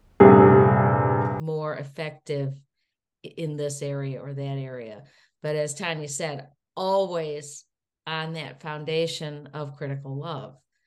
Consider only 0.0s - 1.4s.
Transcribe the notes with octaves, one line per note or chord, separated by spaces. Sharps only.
D#1 G2 C3 A3 G#4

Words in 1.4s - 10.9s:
more effective in this area or that area. But as Tanya said, always on that foundation of critical love.